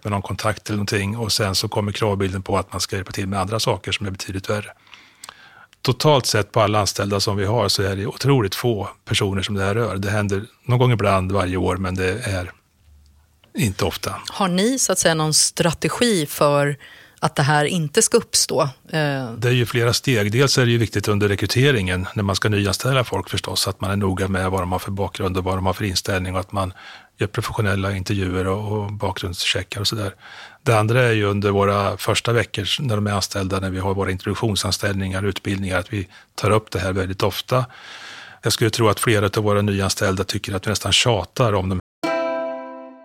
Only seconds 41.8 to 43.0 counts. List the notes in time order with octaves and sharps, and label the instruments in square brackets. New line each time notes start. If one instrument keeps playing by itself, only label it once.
[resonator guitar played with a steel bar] C4 E4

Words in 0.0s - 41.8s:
med någon kontakt eller någonting och sen så kommer kravbilden på att man ska hjälpa till med andra saker som är betydligt värre. Totalt sett på alla anställda som vi har så är det otroligt få personer som det här rör. Det händer någon gång ibland varje år men det är inte ofta. Har ni så att säga någon strategi för att det här inte ska uppstå? Eh, det är ju flera steg. Dels är det ju viktigt under rekryteringen när man ska nyanställa folk förstås, att man är noga med vad de har för bakgrund och vad de har för inställning och att man gör professionella intervjuer och, bakgrundscheckar och sådär. Det andra är ju under våra första veckor när de är anställda, när vi har våra introduktionsanställningar, utbildningar, att vi tar upp det här väldigt ofta. Jag skulle tro att flera av våra nyanställda tycker att vi nästan tjatar om de